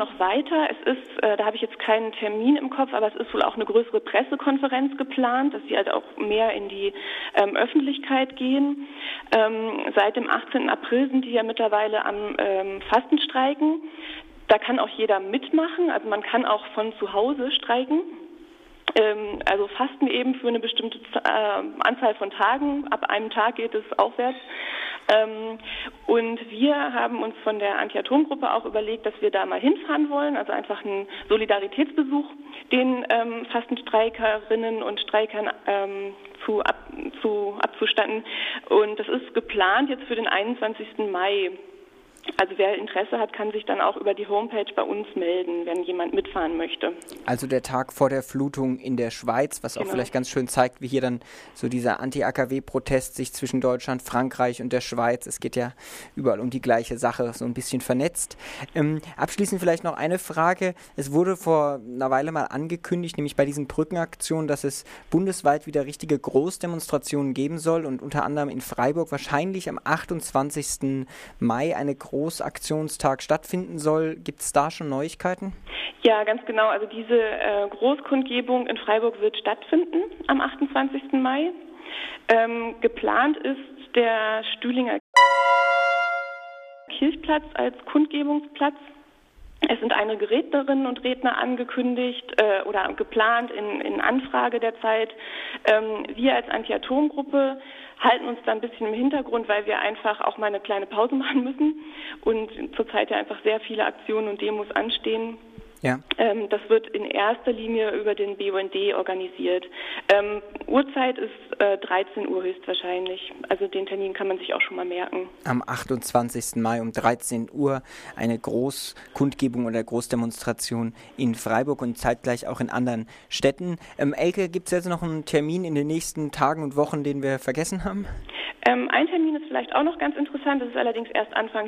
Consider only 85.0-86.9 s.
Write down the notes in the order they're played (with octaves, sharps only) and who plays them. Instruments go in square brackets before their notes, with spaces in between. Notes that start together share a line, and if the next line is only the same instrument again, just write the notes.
[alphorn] C#5 [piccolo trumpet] F5 [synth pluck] B5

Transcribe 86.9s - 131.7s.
Kirchplatz als Kundgebungsplatz. Es sind einige Rednerinnen und Redner angekündigt äh, oder geplant in, in Anfrage der Zeit. Ähm, wir als Anti-Atom-Gruppe halten uns da ein bisschen im Hintergrund, weil wir einfach auch mal eine kleine Pause machen müssen und zurzeit ja einfach sehr viele Aktionen und Demos anstehen. Ja. Ähm, das wird in erster Linie über den BUND organisiert. Ähm, Uhrzeit ist äh, 13 Uhr höchstwahrscheinlich. Also den Termin kann man sich auch schon mal merken. Am 28. Mai um 13 Uhr eine Großkundgebung oder Großdemonstration in Freiburg und zeitgleich auch in anderen Städten. Ähm, Elke, gibt es jetzt noch einen Termin in den nächsten Tagen und Wochen, den wir vergessen haben? Ähm, ein Termin ist vielleicht auch noch ganz interessant, das ist allerdings erst Anfang